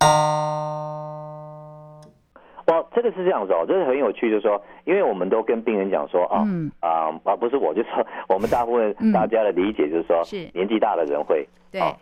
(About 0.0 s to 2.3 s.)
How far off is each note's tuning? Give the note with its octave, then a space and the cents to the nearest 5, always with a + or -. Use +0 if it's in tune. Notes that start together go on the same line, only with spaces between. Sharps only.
D#3 -45 F5 +25 A#5 +0